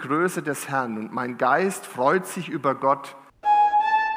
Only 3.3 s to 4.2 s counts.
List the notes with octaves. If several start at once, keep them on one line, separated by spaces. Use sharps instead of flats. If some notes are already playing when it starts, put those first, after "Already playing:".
G#5
A5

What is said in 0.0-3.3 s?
Größe des Herrn und mein Geist freut sich über Gott,